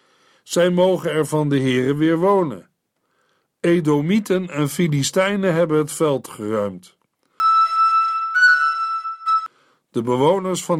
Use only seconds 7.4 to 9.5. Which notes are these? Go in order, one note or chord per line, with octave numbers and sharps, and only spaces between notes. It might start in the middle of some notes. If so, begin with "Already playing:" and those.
Already playing: E6
F#6
E6
E6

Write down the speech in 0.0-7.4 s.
Zij mogen er van de Heere weer wonen. Edomieten en Filistijnen hebben het veld geruimd.